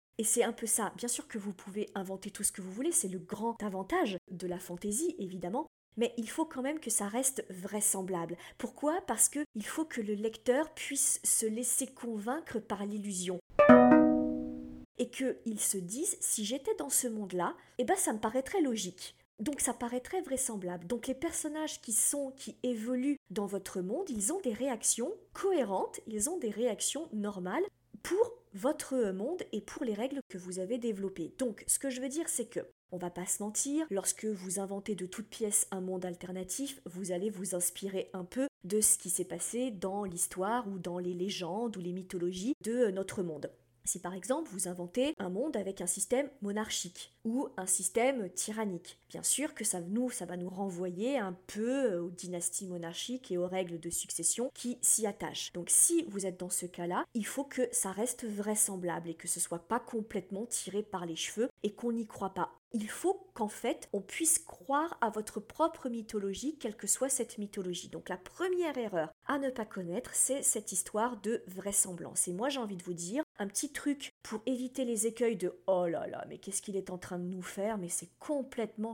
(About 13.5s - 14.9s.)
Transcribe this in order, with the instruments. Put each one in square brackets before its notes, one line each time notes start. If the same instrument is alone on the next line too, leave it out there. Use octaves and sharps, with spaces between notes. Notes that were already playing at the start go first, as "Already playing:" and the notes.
[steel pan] D5
B3 D#5
D#4